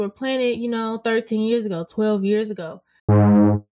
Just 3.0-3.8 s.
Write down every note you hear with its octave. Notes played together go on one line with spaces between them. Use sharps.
G#2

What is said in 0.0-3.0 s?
were planted, you know, 13 years ago, 12 years ago,